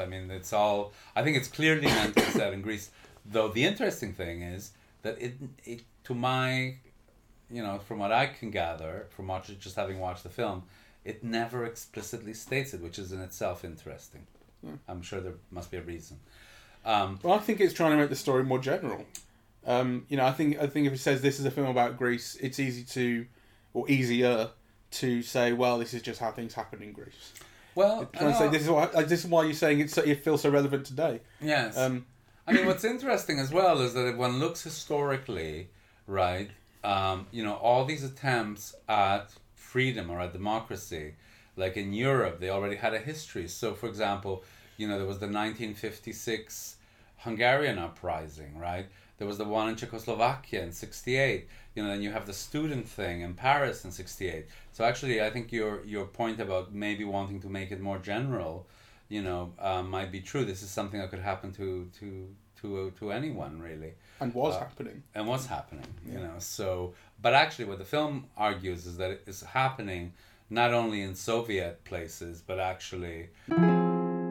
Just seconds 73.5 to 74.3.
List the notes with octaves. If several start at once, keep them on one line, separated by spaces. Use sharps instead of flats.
E4
F3
G#4
C4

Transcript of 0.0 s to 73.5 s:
I mean, it's all. I think it's clearly meant to be set in Greece. Though the interesting thing is that it it to my you know, from what I can gather from watch, just having watched the film, it never explicitly states it, which is in itself interesting. I'm sure there must be a reason. Um, Well, I think it's trying to make the story more general. Um, you know, I think I think if it says this is a film about Greece, it's easy to, or easier to say, well, this is just how things happen in Greece. well, Trying to say this is why this is why you're saying it's it feels so relevant today. yes. Um, I mean, what's interesting as well is that if one looks historically, right, um, you know, all these attempts at freedom or at democracy, like in Europe, they already had a history. So, for example, you know, there was the 1956 Hungarian uprising, right? There was the one in Czechoslovakia in 68. You know, then you have the student thing in Paris in 68. So actually, I think your your point about maybe wanting to make it more general, you know, um, might be true. This is something that could happen to to to to anyone really and was Uh, happening. and what's happening you know so but actually what the film argues is that it is happening not only in soviet places but actually